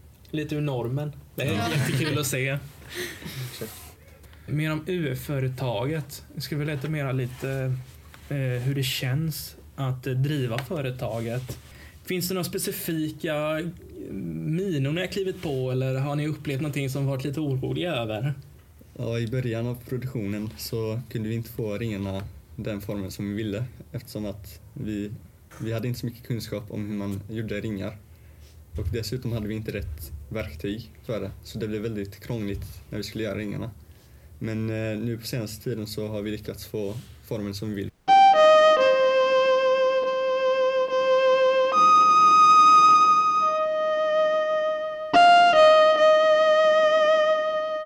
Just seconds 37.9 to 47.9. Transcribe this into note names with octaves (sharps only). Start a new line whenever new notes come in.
G5
D#5
C5
C5
C5
D#6
D#5
F5
D#5
D#5